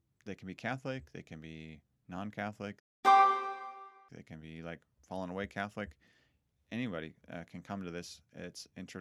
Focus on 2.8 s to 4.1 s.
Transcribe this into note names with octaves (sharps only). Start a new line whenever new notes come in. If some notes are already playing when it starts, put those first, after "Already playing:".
G4 C5 G5 D6